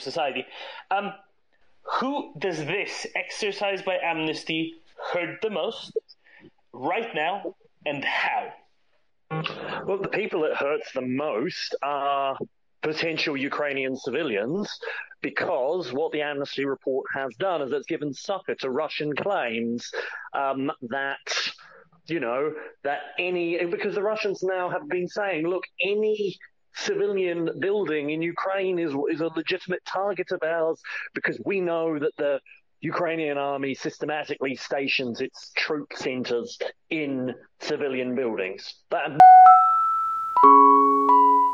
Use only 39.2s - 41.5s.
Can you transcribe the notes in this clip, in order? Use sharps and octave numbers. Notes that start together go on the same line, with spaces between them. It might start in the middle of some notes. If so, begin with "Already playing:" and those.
Already playing: F#5
E6
B5
C#4 G#4 C#6
B5